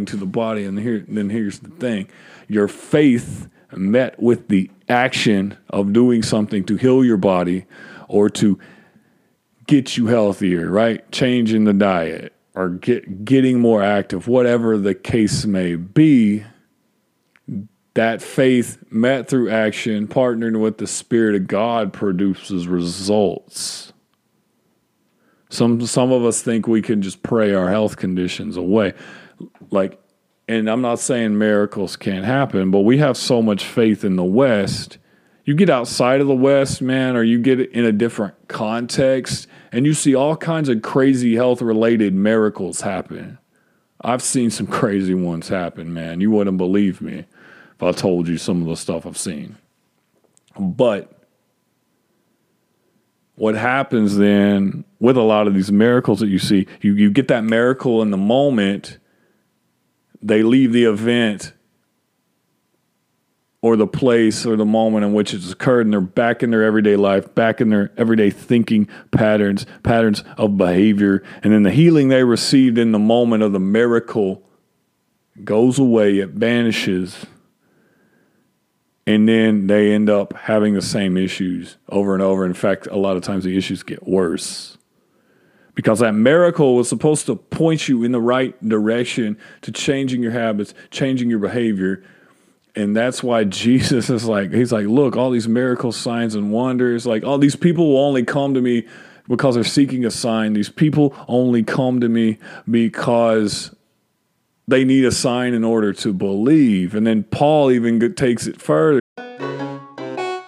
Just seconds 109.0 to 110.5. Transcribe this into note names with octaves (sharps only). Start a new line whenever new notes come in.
B3
C#3 F#4 A4 B4
C#4
C3 C4 E4
F#4 G#5